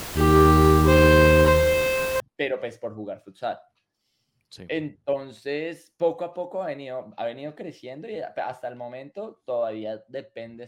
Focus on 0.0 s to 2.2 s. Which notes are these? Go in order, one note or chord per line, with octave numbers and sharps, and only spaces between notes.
D#2 G4
C5
C5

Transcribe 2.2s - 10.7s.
pero pues por jugar futsal. Entonces, poco a poco ha venido, ha venido creciendo y hasta el momento todavía depende